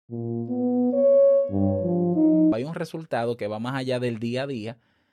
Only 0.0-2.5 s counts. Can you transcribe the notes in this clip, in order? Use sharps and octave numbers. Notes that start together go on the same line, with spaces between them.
A#2
B3
C#5
G2
F3
D#4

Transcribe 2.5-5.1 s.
hay un resultado que va más allá del día a día